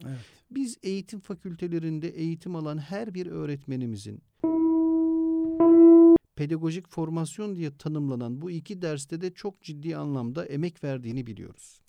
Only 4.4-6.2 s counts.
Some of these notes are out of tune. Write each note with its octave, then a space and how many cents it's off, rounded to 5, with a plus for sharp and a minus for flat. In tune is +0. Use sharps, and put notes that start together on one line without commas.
E4 -30
E4 +20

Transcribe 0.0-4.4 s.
Evet. Biz eğitim fakültelerinde eğitim alan her bir öğretmenimizin